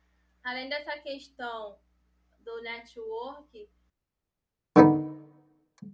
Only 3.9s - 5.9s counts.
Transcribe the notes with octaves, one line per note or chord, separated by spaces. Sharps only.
D3 D#3 B3 D#4